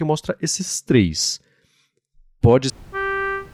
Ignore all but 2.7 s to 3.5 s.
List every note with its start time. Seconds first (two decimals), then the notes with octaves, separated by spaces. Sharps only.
2.94 G4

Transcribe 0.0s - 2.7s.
mostra esses três. Pode